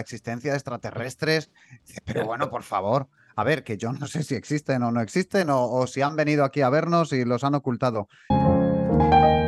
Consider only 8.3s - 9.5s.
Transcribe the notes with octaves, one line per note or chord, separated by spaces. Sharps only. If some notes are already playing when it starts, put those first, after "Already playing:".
Already playing: F2 C#3 G#3 C4 G#5
F2 C#3 G#3 C4
D#2 D#3 A#3
G#5
G5
D#5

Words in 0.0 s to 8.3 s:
existencia de extraterrestres. Pero bueno, por favor, a ver, que yo no sé si existen o no existen o, o si han venido aquí a vernos y los han ocultado.